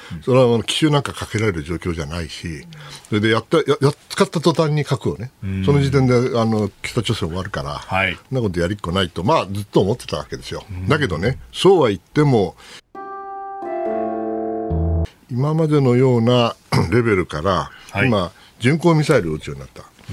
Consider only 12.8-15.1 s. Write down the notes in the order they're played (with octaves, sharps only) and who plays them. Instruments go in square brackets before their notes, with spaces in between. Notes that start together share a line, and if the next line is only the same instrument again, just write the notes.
[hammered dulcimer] G4
F4 E5
A2 F5
[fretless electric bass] E2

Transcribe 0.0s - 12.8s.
それは奇襲なんかかけられる状況じゃないし、それでやった、やや使った途端に核をね、その時点であの北朝鮮終わるから、はいそんなことやりっこないと、まあ、ずっと思ってたわけですよ。だけどね、そうは言っても、